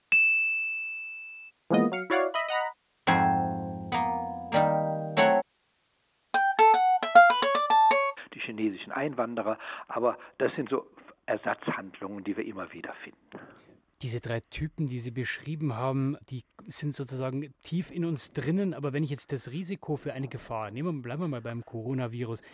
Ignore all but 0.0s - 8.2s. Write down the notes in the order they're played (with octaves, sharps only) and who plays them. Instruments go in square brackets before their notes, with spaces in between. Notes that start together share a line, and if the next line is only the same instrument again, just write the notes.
[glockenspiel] E7
[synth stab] E3 F3 G#3 A#3 B3 D#5
F#3 F5 C#7
E4 F#4 C#5 D5 F5 F#5
D#5 E5 B5
D#5 F#5 A#5 B5
[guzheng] F2 G#2 C4 F#4 C5 G#5
A#3 B3
D#3 G3 A#3
F#3 A3 C4 E4 C#5 F#5
[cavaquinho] G5
A4
F#5
E5
F5
B4
C#5
D5
A5
C#5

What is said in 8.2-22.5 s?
die chinesischen Einwanderer. Aber das sind so Ersatzhandlungen, die wir immer wieder finden. Diese drei Typen, die Sie beschrieben haben, die sind sozusagen tief in uns drinnen. Aber wenn ich jetzt das Risiko für eine Gefahr, nehmen bleiben wir mal beim Coronavirus,